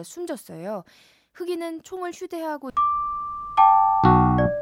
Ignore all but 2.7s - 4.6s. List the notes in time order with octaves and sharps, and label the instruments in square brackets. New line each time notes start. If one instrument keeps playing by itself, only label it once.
[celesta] D6
G5 A5 D6
[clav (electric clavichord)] B1 F#4
[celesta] D5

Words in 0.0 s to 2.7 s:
숨졌어요. 흑인은 총을 휴대하고